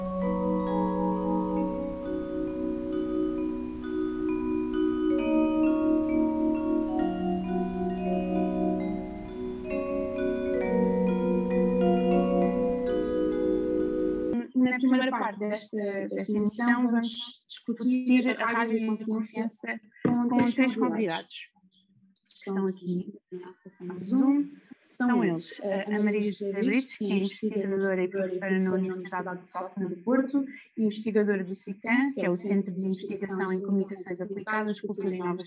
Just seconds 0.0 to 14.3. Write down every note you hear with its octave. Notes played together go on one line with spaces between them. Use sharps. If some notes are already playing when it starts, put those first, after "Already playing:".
Already playing: F#3 C#5 C#6
A#3 D#4 B4 B5
A#5
F#3 G#4 G#5
A#3 D#4
B3 C#4 C#5
D#4 F#4
B3
D#4 F#4
B3
D#4 F#4
B3
D#4 F#4
C#5
A#3 D#4 D#5
C#4 F4
A#3
C#4 F4
F#5
F#3 F4 F5
B3 F#4
F#3 F5
D#5
C#5
D#4 D#5
B3 F#4
G#3
B3 F#4
D#5
G#3 C#4 C#5
B3 F#4
C#5
B4
F#3 A#3 A#4
B3 F4
F#3 B3 B4
F4 F5
B3 F4
C#4 C#5
G#3 B3 B4
D#4 F#4 G#4
G#3 F#4
D#4 F#4